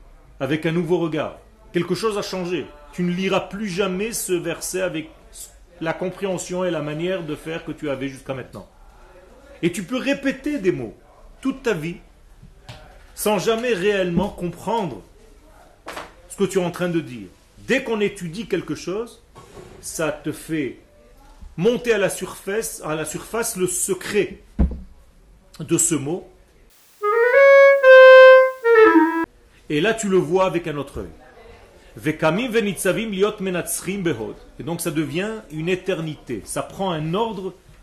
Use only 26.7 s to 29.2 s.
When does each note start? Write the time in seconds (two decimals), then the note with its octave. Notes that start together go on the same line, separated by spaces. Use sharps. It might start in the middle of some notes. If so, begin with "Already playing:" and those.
27.03 G#4
27.13 A#4
27.23 B4
27.34 C#5
27.83 C5
28.65 A#4
28.75 A4
28.85 E4
28.95 D#4
29.05 E4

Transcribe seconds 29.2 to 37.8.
et là tu le vois avec un autre œil. Et donc ça devient une éternité. Ça prend un ordre